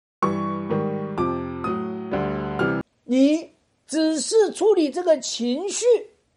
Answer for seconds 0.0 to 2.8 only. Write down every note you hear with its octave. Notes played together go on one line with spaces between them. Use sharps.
G2 E3 G3 C#6
G#2 D#3 G3
F2 C3 F3 D6
A2 F#3 D#6
D2 D3 G3
C3 E3 G3 F6